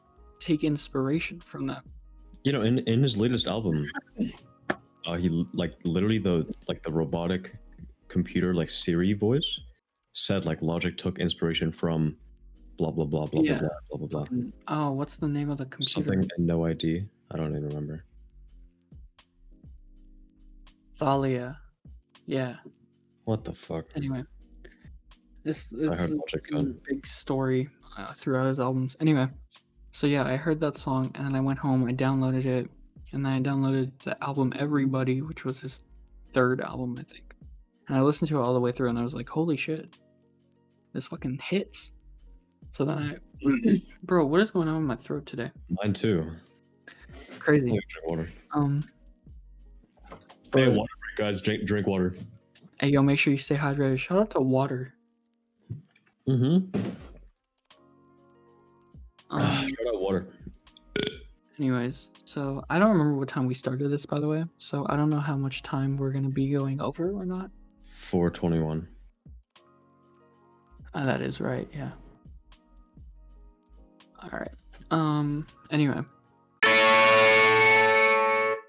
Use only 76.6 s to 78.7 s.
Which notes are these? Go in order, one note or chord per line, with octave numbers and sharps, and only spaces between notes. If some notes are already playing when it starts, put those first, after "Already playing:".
A4 C#5